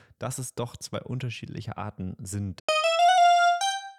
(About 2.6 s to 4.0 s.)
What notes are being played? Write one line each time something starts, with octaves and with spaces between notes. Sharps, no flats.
D#5
E5
F5
F#5
F5
G5